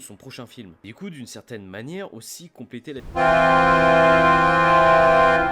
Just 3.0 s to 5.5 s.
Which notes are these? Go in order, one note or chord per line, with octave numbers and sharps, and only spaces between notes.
E3 C4 F4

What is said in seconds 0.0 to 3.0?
son prochain film. Du coup, d'une certaine manière, aussi compléter la